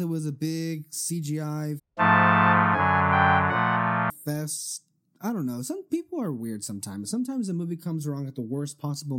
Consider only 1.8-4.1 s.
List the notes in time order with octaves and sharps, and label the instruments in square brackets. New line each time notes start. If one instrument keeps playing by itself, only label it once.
[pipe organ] G#2 F3 A3 A5
F#2 D3 F#3 G#5
G5
A#2 F3 A3 F#5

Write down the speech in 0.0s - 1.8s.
it was a big CGI